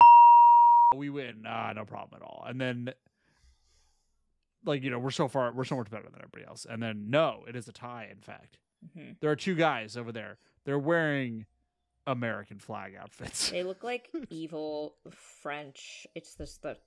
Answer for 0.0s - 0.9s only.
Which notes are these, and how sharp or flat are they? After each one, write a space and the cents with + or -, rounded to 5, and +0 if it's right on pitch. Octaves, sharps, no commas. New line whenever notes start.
A#5 +30